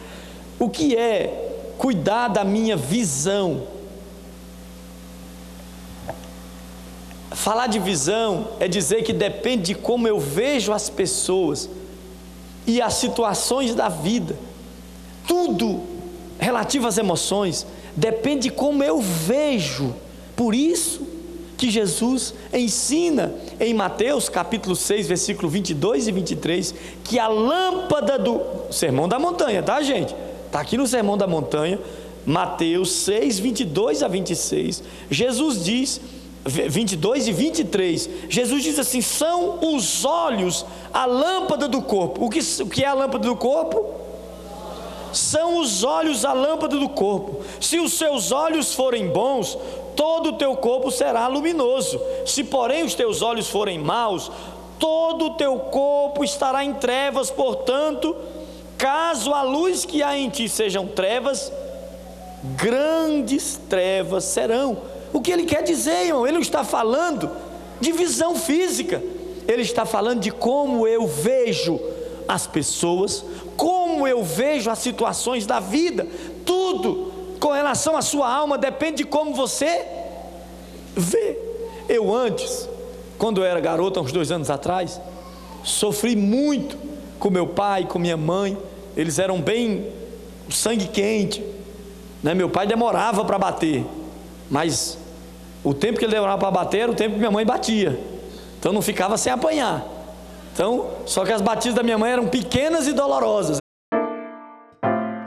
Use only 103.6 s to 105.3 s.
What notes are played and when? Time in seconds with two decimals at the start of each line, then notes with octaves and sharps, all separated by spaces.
103.92 A#3 D4 E4 A4
104.83 A2 C4 F4 G4